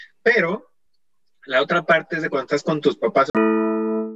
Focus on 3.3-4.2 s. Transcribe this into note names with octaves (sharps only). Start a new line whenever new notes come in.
A3 E4 A4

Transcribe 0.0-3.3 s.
Pero la otra parte es de cuando estás con tus papás